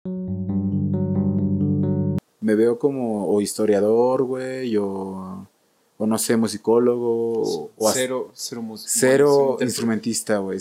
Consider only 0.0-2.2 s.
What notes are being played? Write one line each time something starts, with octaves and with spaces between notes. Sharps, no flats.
F#3
G2
G2
D3
F#3
G2
G2
D3
F#3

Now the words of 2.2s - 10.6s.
me veo como o historiador, güey, o, o no sé, musicólogo, o, o cero, cero bueno, cero instrumentista, güey.